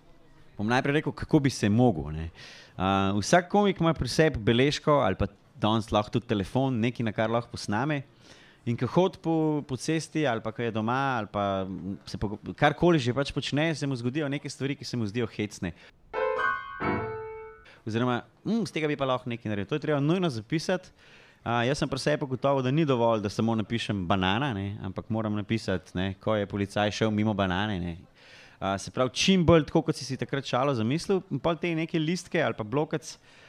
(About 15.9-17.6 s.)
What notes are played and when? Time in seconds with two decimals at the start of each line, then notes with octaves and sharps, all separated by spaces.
16.14 A4 B4 C5
16.36 C6 C#6 D#6 F#6 G6
16.80 D2 G2 A#2 E6 C#7
16.96 A4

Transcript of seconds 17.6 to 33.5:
Oziroma, mm, z tega bi pa lahko nekaj naredil. To je treba nujno zapisati. Uh, jaz sem pri sebi gotovo, da ni dovolj, da samo napišem banana, ne, ampak moram napisati, ne, ko je policaj šel mimo banane. Uh, se pravi, čim bolj tako, kot si si takrat šalo zamislil, in pa te neke listke ali pa blokac